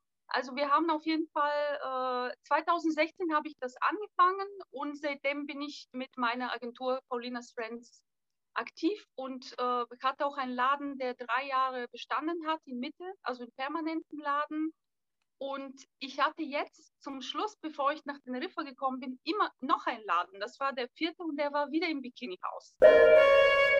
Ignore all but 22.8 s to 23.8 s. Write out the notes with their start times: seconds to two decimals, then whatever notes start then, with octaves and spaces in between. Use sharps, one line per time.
22.82 A#4 C5 D#5 C6
23.15 C#5